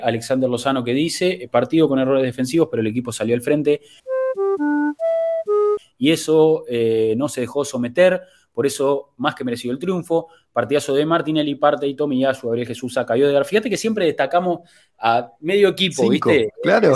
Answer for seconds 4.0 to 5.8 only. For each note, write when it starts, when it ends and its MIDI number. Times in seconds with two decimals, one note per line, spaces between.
4.07 4.31 72
4.36 4.55 67
4.58 4.90 62
5.00 5.41 76
5.47 5.74 68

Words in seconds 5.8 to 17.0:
y eso eh, no se dejó someter. Por eso, más que merecido el triunfo. Partidazo de Martinelli, Parte y Tomiyasu, Gabriel Jesús cayó de Gar. Fíjate que siempre destacamos a medio equipo, Cinco, ¿viste? Claro.